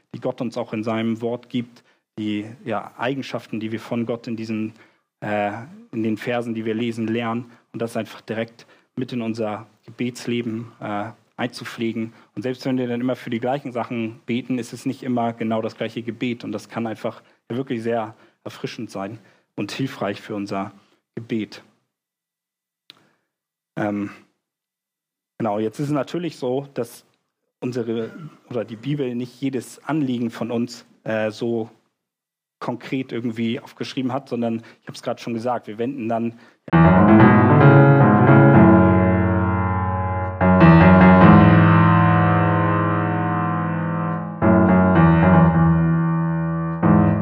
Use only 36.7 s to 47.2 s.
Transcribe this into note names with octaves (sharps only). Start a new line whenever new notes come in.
E2
F#2
G#2
A2
G#2 B2
D3
A2 C#3
G#2 B2
B2
A2 C#3
F#2 A2
F#2
E2
F#2
F#2
E2 G#2
F#2 A2
F#2
E2
F#2
E2
E2
E2 G#2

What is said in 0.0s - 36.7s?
die Gott uns auch in seinem Wort gibt, die ja, Eigenschaften, die wir von Gott in diesen äh, in den Versen, die wir lesen, lernen und das einfach direkt mit in unser Gebetsleben äh, einzupflegen. Und selbst wenn wir dann immer für die gleichen Sachen beten, ist es nicht immer genau das gleiche Gebet. Und das kann einfach wirklich sehr erfrischend sein und hilfreich für unser Gebet. Ähm, genau, jetzt ist es natürlich so, dass unsere oder die Bibel nicht jedes Anliegen von uns äh, so konkret irgendwie aufgeschrieben hat, sondern ich habe es gerade schon gesagt, wir wenden dann die